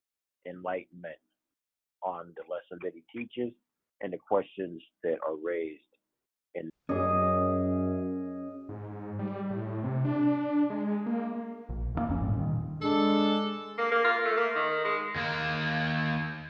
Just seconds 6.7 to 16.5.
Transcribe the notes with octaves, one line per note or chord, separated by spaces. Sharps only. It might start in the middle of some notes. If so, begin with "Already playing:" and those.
F#2 C#4 G#4 D#5
G#2
G3
A2
C3
D4
G#3
A#3
A#1
D#2 C#3 A#3
F1 F2 C#4
G1 A2 G3
A#2 D#3
G#3 D4 A4
A#3
A#3
F4
A3
A#3
D#3
G#3
D#2 A#3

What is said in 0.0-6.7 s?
enlightenment on the lesson that he teaches and the questions that are raised in